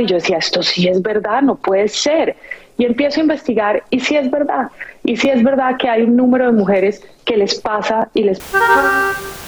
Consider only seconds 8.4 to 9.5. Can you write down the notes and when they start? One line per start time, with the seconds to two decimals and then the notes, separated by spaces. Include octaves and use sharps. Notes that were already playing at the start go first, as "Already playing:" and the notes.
8.53 G4
8.61 A#4
8.68 G4
8.75 C#4
8.83 G4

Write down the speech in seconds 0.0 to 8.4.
Y yo decía, esto sí es verdad, no puede ser. Y empiezo a investigar y sí es verdad. Y sí es verdad que hay un número de mujeres que les pasa y les